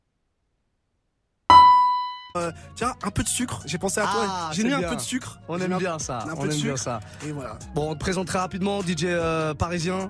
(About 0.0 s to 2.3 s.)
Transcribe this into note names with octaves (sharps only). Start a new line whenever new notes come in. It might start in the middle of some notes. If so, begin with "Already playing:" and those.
B5